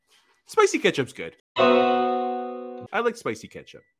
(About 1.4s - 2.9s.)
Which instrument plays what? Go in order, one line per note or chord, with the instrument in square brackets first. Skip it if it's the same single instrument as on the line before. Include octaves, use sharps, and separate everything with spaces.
[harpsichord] B3 C4 F#4 E5 A#5 B5